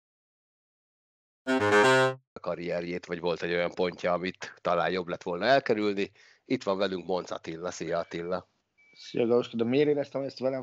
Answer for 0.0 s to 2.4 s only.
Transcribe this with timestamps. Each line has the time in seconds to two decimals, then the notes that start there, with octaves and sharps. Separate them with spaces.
1.48 C3
1.59 G#2
1.71 G#2
1.83 C3